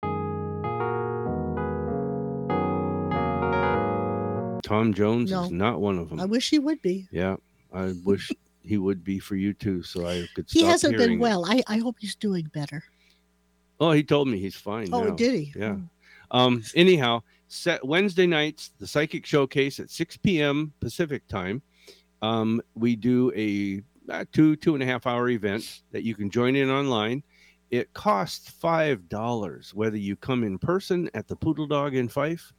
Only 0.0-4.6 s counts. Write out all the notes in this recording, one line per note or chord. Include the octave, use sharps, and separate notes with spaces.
F#2 D#3 G#3 G#4
A#2 A#3 G#4
F#4 A#4
E2 D#3 G#3 B3
G#4 B4
C#3 F#3 A#3
F#2 D#3 F#3 B3 G#4
E2 C#3 F#3 A#3 G#4
F#4 A#4
A#4 C#5
G#4 B4
G#2 F#3 A#3
A#2 F#3 A#3